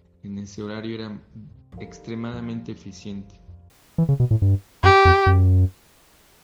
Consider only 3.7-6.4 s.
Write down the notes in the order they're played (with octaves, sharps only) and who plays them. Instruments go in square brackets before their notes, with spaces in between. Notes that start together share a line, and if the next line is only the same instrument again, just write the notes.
[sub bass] E3
C#3
B2
A2
G2
[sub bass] F#2 [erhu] G4
[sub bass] F2
F#2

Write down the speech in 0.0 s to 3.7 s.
en ese horario era extremadamente eficiente.